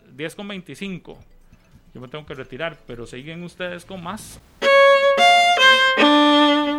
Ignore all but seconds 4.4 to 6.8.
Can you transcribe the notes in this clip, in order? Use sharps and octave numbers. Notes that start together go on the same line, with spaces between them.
C#5
F5
C5
D4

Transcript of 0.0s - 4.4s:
10 con 25. Yo me tengo que retirar, pero siguen ustedes con más.